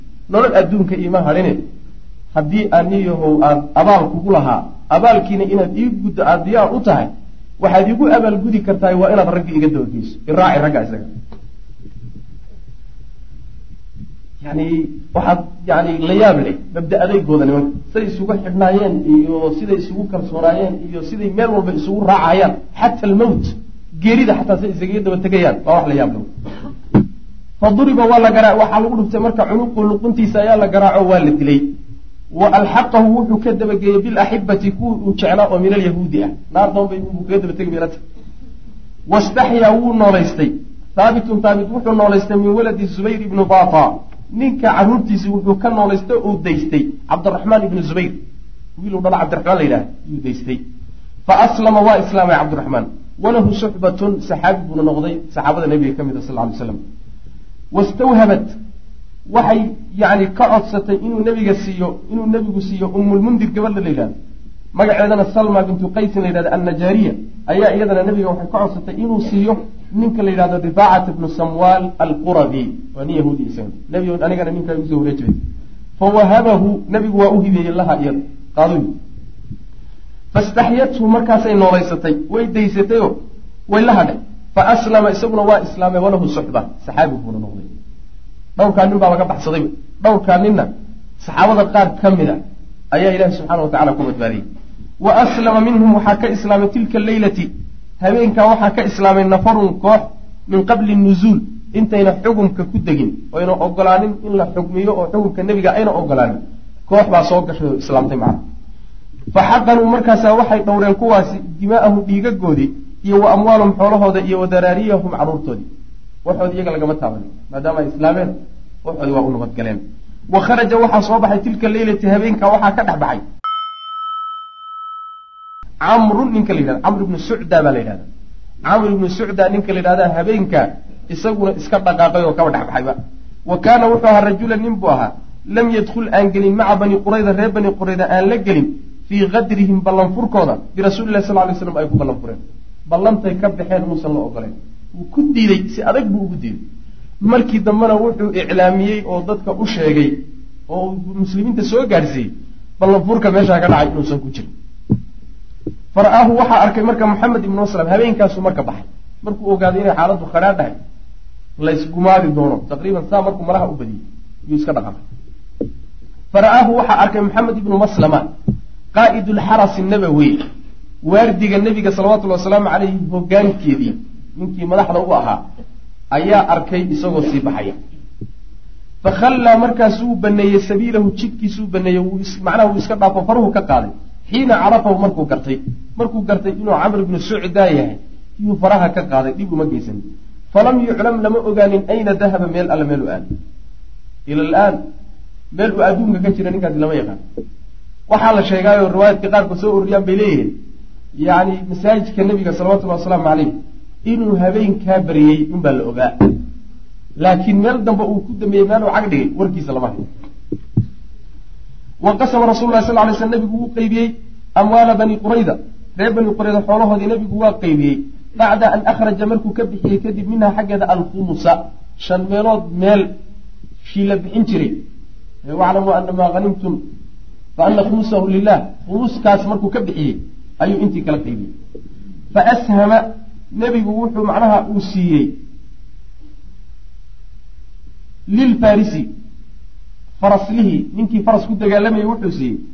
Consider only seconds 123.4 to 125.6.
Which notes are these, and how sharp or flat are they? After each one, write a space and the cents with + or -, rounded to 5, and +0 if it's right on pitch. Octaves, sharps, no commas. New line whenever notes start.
E6 -20